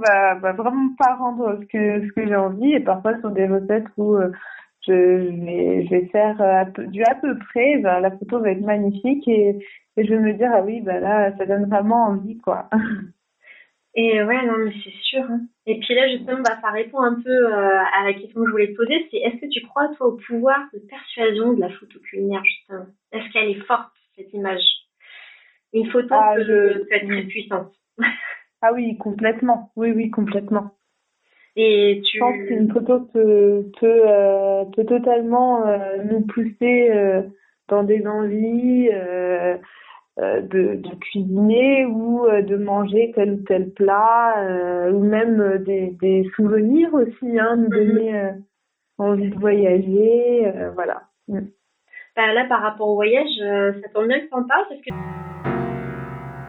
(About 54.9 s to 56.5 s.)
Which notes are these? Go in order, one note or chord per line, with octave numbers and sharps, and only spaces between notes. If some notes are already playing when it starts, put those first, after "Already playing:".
Already playing: F2 D#3 F#3
C#2 C3 F#3 A#3 F4